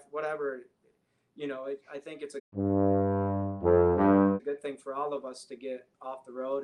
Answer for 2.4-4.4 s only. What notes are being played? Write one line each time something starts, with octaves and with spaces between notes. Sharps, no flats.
G2
F2
G2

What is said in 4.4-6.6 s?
good thing for all of us to get off the road